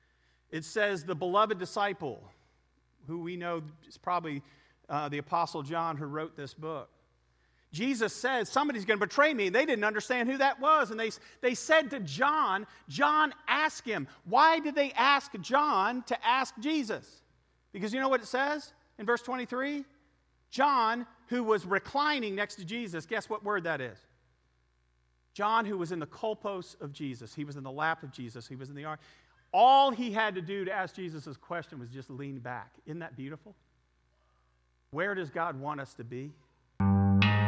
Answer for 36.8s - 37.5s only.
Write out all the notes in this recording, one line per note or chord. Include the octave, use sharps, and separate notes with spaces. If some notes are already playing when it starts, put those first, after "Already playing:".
Already playing: G2
G#2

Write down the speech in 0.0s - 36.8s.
It says, the beloved disciple, who we know is probably uh, the Apostle John, who wrote this book. Jesus said, Somebody's going to betray me. And they didn't understand who that was. And they, they said to John, John, ask him. Why did they ask John to ask Jesus? Because you know what it says in verse 23? John, who was reclining next to Jesus, guess what word that is? John, who was in the kolpos of Jesus, he was in the lap of Jesus, he was in the arm. All he had to do to ask Jesus question was just lean back. Isn't that beautiful? Where does God want us to be?